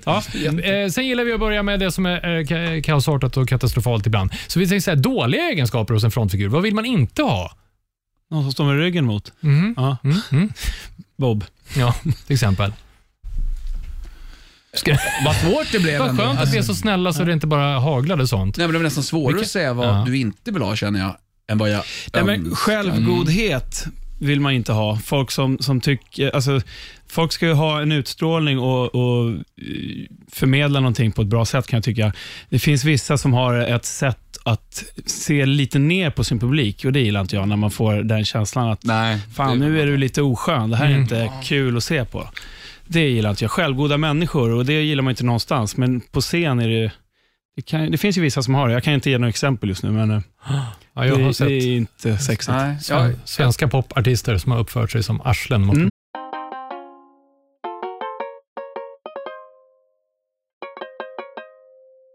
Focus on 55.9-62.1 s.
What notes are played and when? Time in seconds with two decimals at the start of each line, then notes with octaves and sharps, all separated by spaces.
56.15 C4 D#4
56.33 C4 D#4
56.52 C4
56.70 C#4 F4
57.64 F4 A4
57.82 F#4 A#4
58.01 A4 C5
58.20 A#4 C#5
58.57 A#4 C#5
58.76 A#4 C#5
59.06 D#5
59.16 C#5
59.26 C5 D#5
60.62 A#4 C#5
60.77 C#5
60.81 C5 D#5
61.00 C5 D#5
61.18 A#4 C#5
61.37 C5 D#5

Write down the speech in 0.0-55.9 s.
ja. eh, sen gillar vi att börja med det som är eh, ka- kaosartat och katastrofalt ibland. Så vi tänker så här, dåliga egenskaper hos en frontfigur. Vad vill man inte ha? Någon som står med ryggen mot. Mhm. Ja. Mm, mm. Bob. Ja, till exempel. Ska, Vad svårt det blev vad ändå. skönt att vi är så snälla så det inte bara haglade sånt. Nej, men det var nästan svårare Vilka- att säga vad Ja. du inte vill ha, känner jag, än vad jag Nej, men självgodhet vill man inte ha. Folk som, som tycker... Alltså, folk ska ju ha en utstrålning och, och eh, förmedla någonting på ett bra sätt kan jag tycka. Det finns vissa som har ett sätt att se lite ner på sin publik och det gillar inte jag när man får den känslan att Nej. fan nu är du lite oskön, det här är Mm. inte kul att se på. Det gillar inte jag. Självgoda människor och det gillar man inte någonstans, men på scen är det det, kan, det finns ju vissa som har det. Jag kan inte ge några exempel just nu, men eh, Ja, jag har det, sett det är inte sexigt. Nej, jag, sven- svenska popartister som har uppfört sig som arslen mot Mm.